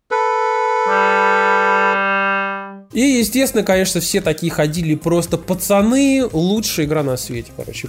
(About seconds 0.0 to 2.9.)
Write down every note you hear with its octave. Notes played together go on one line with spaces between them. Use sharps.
A4 B4
G3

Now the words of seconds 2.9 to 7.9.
И, естественно, конечно, все такие ходили просто пацаны, лучшая игра на свете, короче.